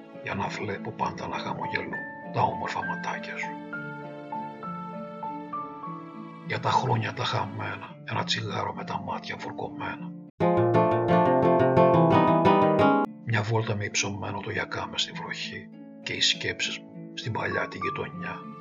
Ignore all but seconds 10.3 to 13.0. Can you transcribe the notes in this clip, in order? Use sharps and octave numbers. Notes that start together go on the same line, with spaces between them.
F3 G#3
A#2
F3 A3 D4
A#2
F3 A3 D4
C3
F3 A3
C3
F3 A3
E3
G3 B3 D#4
E3
G3 B3 D#4
D#3
G#3 C#4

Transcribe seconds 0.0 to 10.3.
για να βλέπω πάντα να χαμογελώ τα όμορφα ματάκια σου. Για τα χρόνια τα χαμένα, ένα τσιγάρο με τα μάτια φορκωμένα,